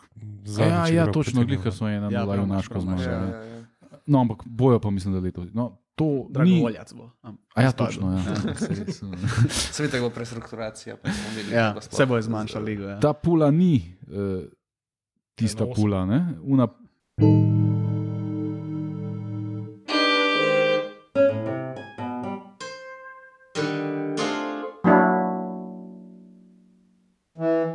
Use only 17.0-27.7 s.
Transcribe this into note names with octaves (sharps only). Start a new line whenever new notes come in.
A2 D#3 G3 D#4 A4
D4 D#4 G4 B4
D#3 G#3 C5
C#4
A2
C3
G#5
B2
G3
C5
D3 D#3 G3
A3 C4 D4 F4 G#4 F5
F#3 A#3 D4 E4
E3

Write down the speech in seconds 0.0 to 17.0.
ja, zadnjič ja, igral točno, glih, so ena Ja, junaško prav imaš, zmagali. Ja, ja. ja, ja. No, ampak bojo pa mislim, da letos. No, to ni. Bo. am, A ja, točno. Ja. Svet bo prestrukturacija. pa bomo videli, Ja, kako sploh se bo z- zmanjšal ligo. Ja. Ta pula ni uh, tista osem. pula. Ne? Una,